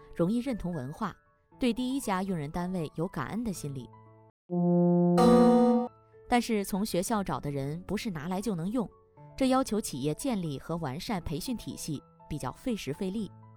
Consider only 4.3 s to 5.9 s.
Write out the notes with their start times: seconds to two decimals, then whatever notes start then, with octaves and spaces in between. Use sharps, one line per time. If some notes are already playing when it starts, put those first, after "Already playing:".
4.51 F3
5.18 A#3 B3